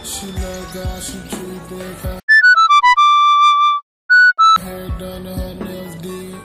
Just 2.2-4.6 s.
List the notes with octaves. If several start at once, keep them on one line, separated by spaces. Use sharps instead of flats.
A6
F#6
E6
D6
B5
D6
F#6
E6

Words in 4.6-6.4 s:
hair done, and her nails did.